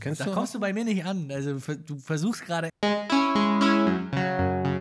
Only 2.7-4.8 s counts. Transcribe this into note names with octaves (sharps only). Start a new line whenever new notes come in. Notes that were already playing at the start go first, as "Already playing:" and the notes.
G#3
C#4 E4
G#3
C#4 E4
F#2
C#3 F#3
F#2
C#3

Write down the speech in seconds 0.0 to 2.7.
Kennst Da du? kommst du bei mir nicht an. Also du versuchst gerade